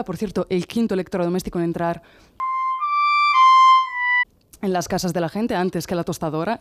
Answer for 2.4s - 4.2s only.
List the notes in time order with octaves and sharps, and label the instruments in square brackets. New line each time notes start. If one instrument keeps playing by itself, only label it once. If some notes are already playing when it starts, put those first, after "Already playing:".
Already playing: [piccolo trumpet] C6
D6
C6
B5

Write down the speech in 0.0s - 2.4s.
Por cierto, el quinto electrodoméstico en entrar